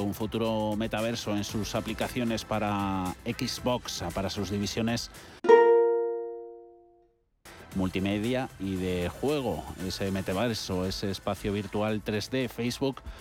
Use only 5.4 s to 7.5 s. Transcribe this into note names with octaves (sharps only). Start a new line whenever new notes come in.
F4 A#4